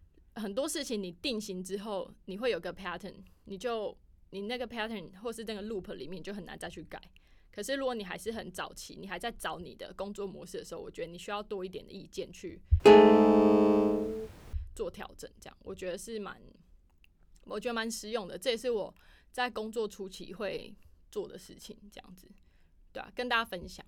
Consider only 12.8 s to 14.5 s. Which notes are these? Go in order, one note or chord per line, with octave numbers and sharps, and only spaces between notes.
G#2 A3 G#4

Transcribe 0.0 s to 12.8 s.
很多事情你定型之后，你会有个 pattern，你就 你那个 pattern 或是那个 loop 里面就很难再去改。可是如果你还是很早期，你还在找你的工作模式的时候，我觉得你需要多一点的意见去